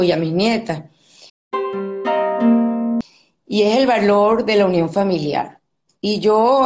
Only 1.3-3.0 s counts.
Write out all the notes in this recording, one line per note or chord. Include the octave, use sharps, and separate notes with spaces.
G4 C5 C6
G3
C4 D#4 E4 D#5 F5 A#5
A#3 C4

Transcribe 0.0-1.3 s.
y a mis nietas,